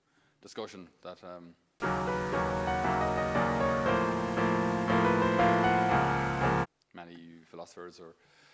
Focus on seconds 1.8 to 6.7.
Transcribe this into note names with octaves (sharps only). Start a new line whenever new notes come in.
D#2 C#3 F#3 A#3 A#4
B4
D#2 C#3 F#3 A#3 C#5
C#5
F#5
D#2 C#3 F#3 A#3 E5
D#5
D#5
D#2 C#3 F#3 A#3 D5
C#5
A2 F3 A#3 C5
A2 F3 A#3
A2 F3 A#3
B4
C5
A2 F3 A#3 F5
F#5
C#2 C#3 F3 A#3
C#2 C#3 F3 A#3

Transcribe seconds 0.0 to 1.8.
discussion that um,